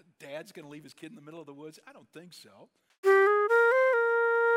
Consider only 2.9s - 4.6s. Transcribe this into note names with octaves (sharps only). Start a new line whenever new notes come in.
G4
G#4
A#4
C5
A#4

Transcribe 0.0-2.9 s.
dad's going to leave his kid in the middle of the woods? I don't think so.